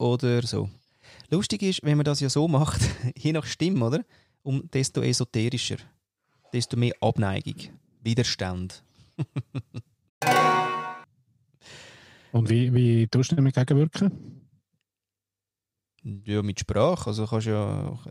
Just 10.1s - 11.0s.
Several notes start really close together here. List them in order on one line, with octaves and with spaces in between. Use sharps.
D#3 B3 F#4 A#3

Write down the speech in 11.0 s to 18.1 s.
Und wie, wie tust du damit gegenwirken? Ja, mit Sprache. Also kannst ja